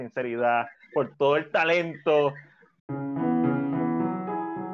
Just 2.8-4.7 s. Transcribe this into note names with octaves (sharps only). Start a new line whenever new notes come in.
C#3
E3 B3
C#3
E3 B3
F#3
E4 G#4
F#3